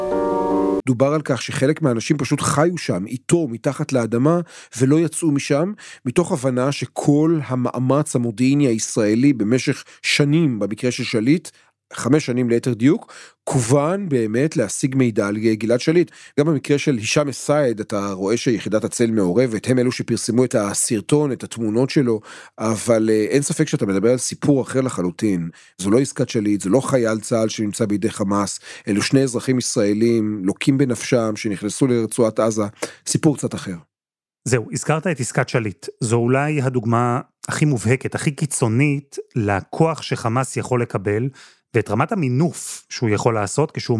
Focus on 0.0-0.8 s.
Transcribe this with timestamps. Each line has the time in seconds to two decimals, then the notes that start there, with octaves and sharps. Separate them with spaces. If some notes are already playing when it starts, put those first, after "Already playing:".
Already playing: F#3 D5
0.11 G2 A#4
0.31 F#3
0.50 G2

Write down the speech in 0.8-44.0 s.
דובר על כך שחלק מהאנשים פשוט חיו שם איתו מתחת לאדמה ולא יצאו משם מתוך הבנה שכל המאמץ המודיעיני הישראלי במשך שנים במקרה של שליט חמש שנים ליתר דיוק, כוון באמת להשיג מידע על גלעד שליט. גם במקרה של הישאם א-סייד אתה רואה שיחידת הצל מעורבת, הם אלו שפרסמו את הסרטון, את התמונות שלו, אבל אה, אין ספק שאתה מדבר על סיפור אחר לחלוטין. זו לא עסקת שליט, זה לא חייל צה"ל שנמצא בידי חמאס, אלו שני אזרחים ישראלים לוקים בנפשם שנכנסו לרצועת עזה, סיפור קצת אחר. זהו, הזכרת את עסקת שליט. זו אולי הדוגמה הכי מובהקת, הכי קיצונית, לכוח שחמאס יכול לקבל, ואת רמת המינוף שהוא יכול לעשות כשהוא